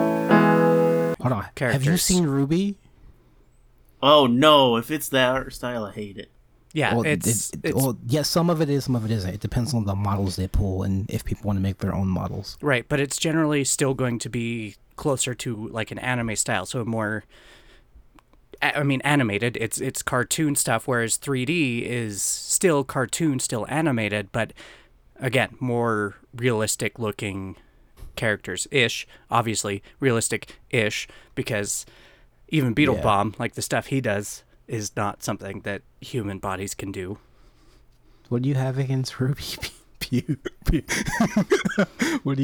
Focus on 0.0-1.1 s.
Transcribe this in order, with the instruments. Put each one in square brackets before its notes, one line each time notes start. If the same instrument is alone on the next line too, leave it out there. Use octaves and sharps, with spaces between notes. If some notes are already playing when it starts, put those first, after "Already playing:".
Already playing: [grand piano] E3 A3 C#4 E4
E3 G#3 B3